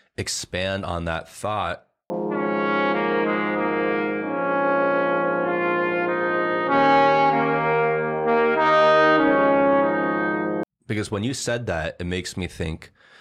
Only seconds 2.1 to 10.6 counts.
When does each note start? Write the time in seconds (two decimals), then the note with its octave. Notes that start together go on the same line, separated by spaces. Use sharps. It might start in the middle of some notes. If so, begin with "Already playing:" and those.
Already playing: G#1 G#2 F3
2.32 C#4
2.94 A#3
3.25 G#3
3.56 A#3
4.19 A#1 G#2 F3 C#4
5.44 F4
6.07 D#4
6.69 D#2 D#3 C#4
7.32 A#3
8.26 A#3
8.56 D#4
9.19 G#1 G#2 F3 C#4
9.81 D#4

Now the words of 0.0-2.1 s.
expand on that thought?